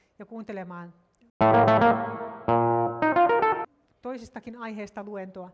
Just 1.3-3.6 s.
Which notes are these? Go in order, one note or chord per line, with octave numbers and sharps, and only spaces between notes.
A2 A3
A#3
A3
A#3
A#2
D#4
F4
A#4
A4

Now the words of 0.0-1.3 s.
ja kuuntelemaan